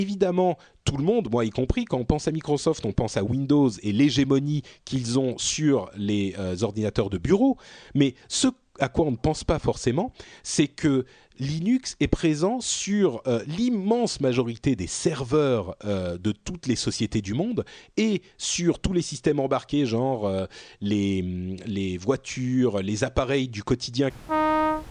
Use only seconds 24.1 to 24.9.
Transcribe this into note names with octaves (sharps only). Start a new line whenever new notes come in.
D#4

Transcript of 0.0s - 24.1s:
évidemment, tout le monde, moi y compris, quand on pense à Microsoft, on pense à Windows et l'hégémonie qu'ils ont sur les euh, ordinateurs de bureau. Mais ce à quoi on ne pense pas forcément, c'est que Linux est présent sur euh, l'immense majorité des serveurs euh, de toutes les sociétés du monde et sur tous les systèmes embarqués, genre euh, les, voitures, les appareils du quotidien